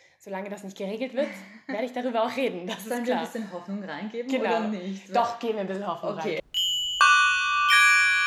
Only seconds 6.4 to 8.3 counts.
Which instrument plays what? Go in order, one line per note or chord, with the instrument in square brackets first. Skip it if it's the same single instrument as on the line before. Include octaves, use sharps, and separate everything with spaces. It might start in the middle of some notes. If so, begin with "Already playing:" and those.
[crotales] F#7 G7
C#6 D6 F#6 G6
G#6 A#6 D7 G7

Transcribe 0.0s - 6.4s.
solange das nicht geregelt wird, werde ich darüber auch reden. Das Sollen wir ein bisschen Hoffnung reingeben genau. oder nicht? Doch, geben wir ein bisschen Hoffnung okay.